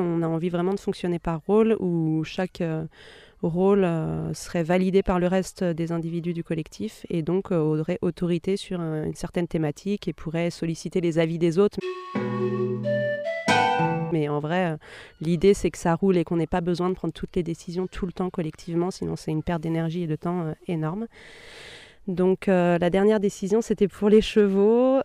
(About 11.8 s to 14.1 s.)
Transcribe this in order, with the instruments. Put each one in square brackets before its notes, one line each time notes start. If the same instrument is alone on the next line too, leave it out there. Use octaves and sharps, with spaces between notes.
[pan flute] F#4
[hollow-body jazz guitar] B2 G#3 B3
[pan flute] D5
E5
[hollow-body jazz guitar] B3 [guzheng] B4 F#5 G5 [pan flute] A5
[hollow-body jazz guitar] D2 E3